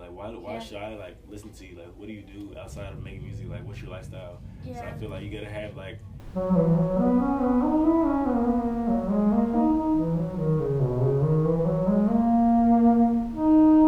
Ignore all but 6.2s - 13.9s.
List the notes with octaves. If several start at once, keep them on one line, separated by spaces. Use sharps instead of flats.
F#3
F#3
E3
F#3
B3
C#4
B3
D#4
E4
C#4
B3
A#3
B3
A#3
F#3
G#3
A#3
D#4
D#4
E3
F#3
D#3
C#3
B2
C#3
D#3
E3
E3
F#3
G#3
A#3
D#4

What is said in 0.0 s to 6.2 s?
Like, why why Yeah. should I like listen to you? Like, what do you do outside of making music? Like, what's your lifestyle? So I feel like you gotta have like